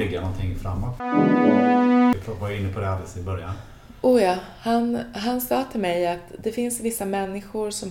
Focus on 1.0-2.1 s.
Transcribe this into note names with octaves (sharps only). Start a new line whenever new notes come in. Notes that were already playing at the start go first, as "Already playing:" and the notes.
Already playing: B3
F#2 C#3 E3 G#3 D4
A2 G#3 B3 D4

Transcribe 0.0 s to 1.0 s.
bygga någonting framåt.